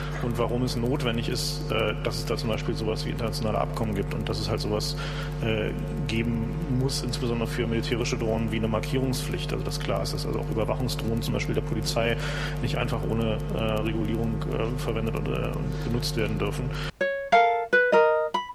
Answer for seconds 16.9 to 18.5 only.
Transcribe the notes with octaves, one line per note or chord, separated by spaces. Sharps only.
C#5
A4 A#4 F5
B4
A#4 D#5
B5